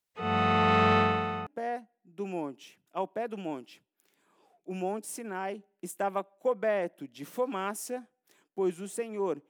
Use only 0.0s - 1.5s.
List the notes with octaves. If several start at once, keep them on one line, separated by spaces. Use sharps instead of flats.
G2 F3 A3 A4 F#5 D#6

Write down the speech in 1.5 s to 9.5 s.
pé do monte, ao pé do monte. O monte Sinai estava coberto de fumaça, pois o Senhor